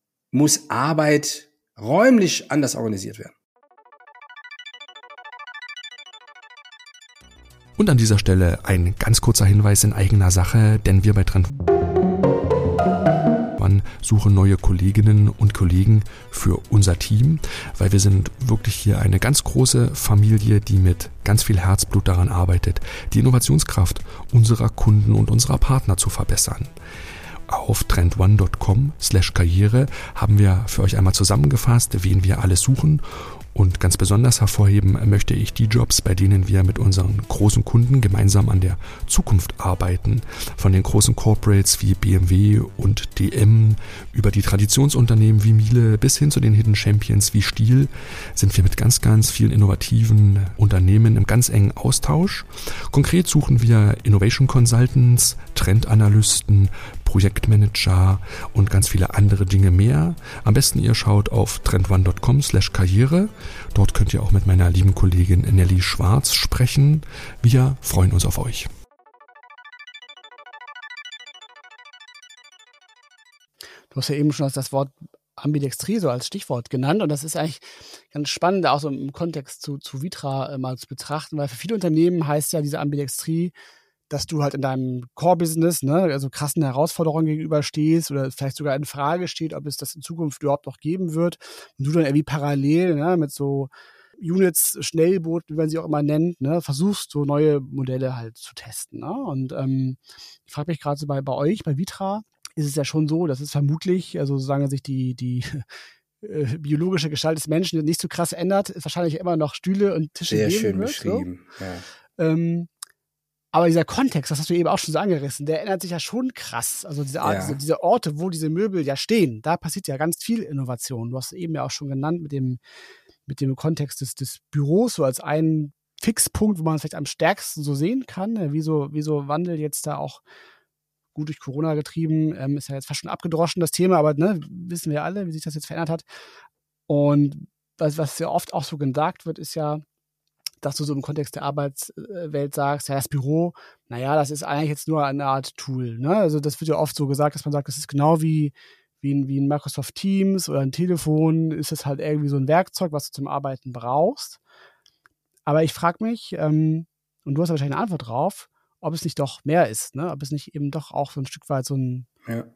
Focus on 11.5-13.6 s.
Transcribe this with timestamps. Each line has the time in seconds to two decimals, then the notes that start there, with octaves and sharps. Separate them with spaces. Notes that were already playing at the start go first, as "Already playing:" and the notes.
Already playing: C#3
11.60 F2
11.68 F4 G4
11.82 F2
11.96 F#4
12.03 F#3
12.23 C#3 A#4 C5
12.43 F2
12.50 A4 B4
12.65 F2
12.79 D#5 F5
12.86 F#3
13.06 D#3 E5 F#5
13.27 A#3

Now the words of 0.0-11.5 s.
muss Arbeit räumlich anders organisiert werden. Und an dieser Stelle ein ganz kurzer Hinweis in eigener Sache, denn wir bei Trend